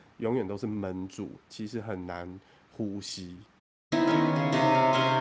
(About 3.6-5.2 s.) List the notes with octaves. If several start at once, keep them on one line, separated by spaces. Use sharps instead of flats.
B3 C4 D#4 E4
D#3 B3 C#4
C#3
C3 D#4 A5
F5
C3 C#4 A#4 C5